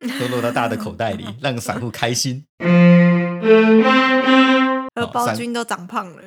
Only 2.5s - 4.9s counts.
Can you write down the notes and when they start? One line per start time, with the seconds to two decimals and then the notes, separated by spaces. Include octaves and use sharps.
2.63 F3
3.42 A3
3.82 C4
4.21 C4